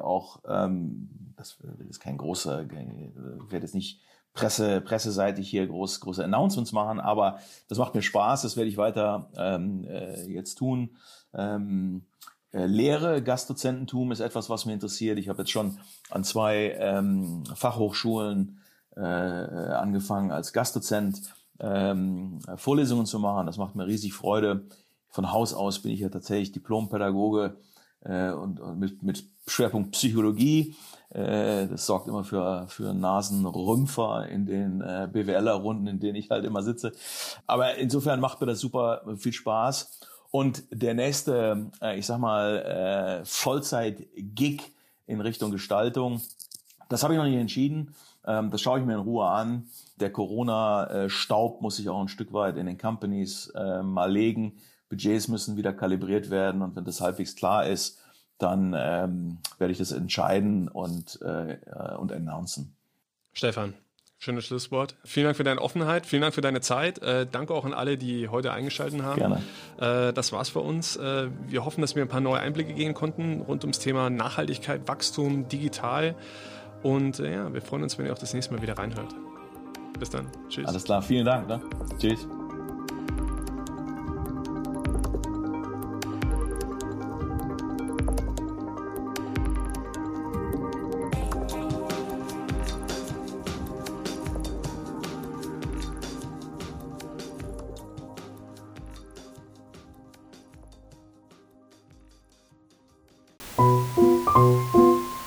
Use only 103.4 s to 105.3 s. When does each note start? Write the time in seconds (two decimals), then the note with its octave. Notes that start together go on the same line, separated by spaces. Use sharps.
103.58 B2 B5
103.97 B3 F4
104.27 D6
104.35 B2 C6
104.74 B3 F4